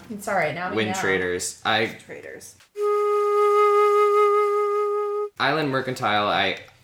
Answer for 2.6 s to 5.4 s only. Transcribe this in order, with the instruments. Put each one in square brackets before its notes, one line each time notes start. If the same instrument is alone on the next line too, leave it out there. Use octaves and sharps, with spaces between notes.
[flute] G#4